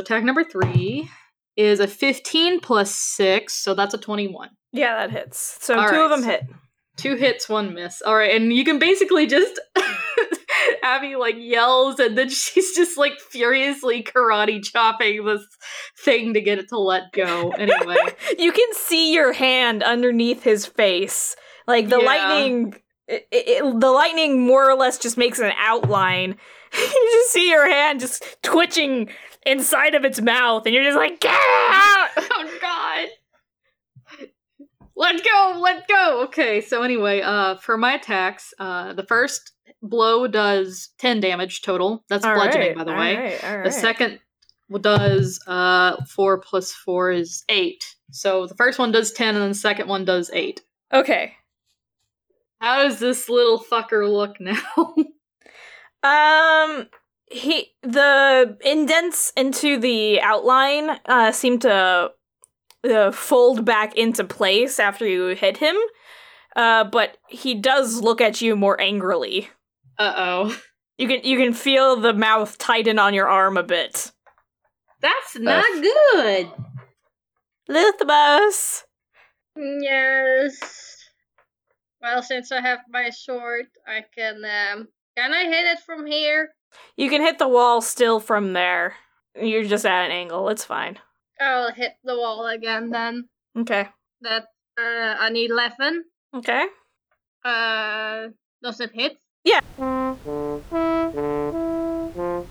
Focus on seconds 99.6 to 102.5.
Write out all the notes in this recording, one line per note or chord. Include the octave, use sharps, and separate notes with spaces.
C4
D3
E4
D3
E4
F3